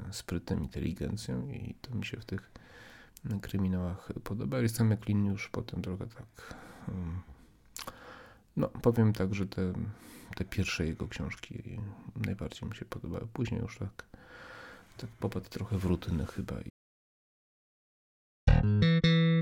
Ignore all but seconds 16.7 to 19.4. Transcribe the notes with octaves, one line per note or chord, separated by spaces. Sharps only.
D#1
G#2
E3
E3